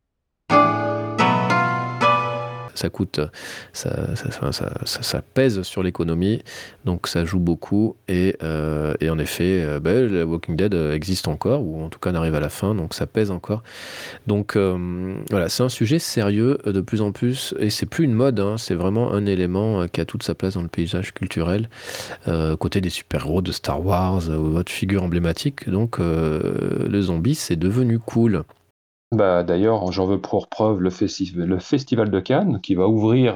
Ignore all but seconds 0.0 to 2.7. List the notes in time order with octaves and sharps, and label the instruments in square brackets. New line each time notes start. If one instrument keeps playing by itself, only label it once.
[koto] A2 D4 G#4 D5
B2 F#3 A4 B4 D#5 E5
F4
A4 B4 D5 G#5